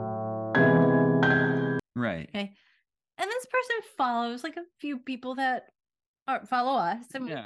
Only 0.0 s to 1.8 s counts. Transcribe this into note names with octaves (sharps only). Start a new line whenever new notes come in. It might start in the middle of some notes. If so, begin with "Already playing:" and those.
Already playing: A2 F#3
C3 E3 G#3 B3 G#6
G6
G#6